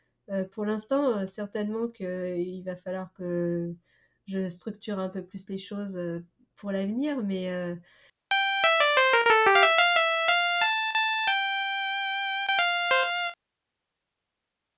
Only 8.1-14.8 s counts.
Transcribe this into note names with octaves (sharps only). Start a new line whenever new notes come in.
G5
E5
D5
C5
A#4
A#4
A4
G4
F5
E5
F5
E5
F5
A5
A5
G5
G5
F5
C5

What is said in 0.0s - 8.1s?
Euh, pour l'instant, certainement qu'il va falloir que je structure un peu plus les choses pour l'avenir, mais